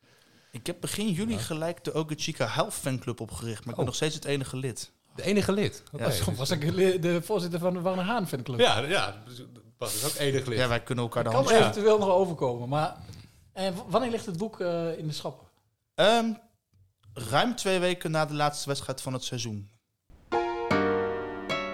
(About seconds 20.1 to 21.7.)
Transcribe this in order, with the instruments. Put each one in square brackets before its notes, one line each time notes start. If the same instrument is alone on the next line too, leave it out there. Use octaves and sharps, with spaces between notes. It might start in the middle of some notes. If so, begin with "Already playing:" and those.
[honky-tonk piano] F4 A#4 G#5
[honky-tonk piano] G2 [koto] A#3 D#4 F#4
[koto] C#5 E5